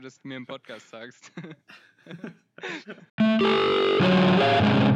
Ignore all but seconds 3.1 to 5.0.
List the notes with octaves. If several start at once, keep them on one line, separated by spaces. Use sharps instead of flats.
A3
G4 A4
D3 F#3 F4 F#4 B4 C#5
G4 G#4 B4 C#5 F5
G#2 C3 G3 G#3 C#4